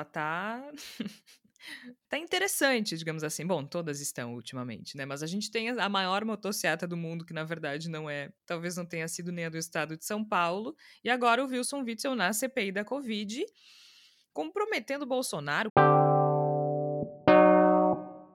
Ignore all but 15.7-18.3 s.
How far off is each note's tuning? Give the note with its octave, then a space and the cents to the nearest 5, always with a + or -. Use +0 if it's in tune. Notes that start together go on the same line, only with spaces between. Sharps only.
D3 +0 C4 -15 G4 +0
F#3 +0 D#4 -35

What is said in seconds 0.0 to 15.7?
tá tá interessante, digamos assim. Bom, todas estão ultimamente, né? Mas a gente tem a maior motociata do mundo, que na verdade não é, talvez não tenha sido nem a do estado de São Paulo, e agora o Wilson Witzel na CPI da Covid comprometendo Bolsonaro,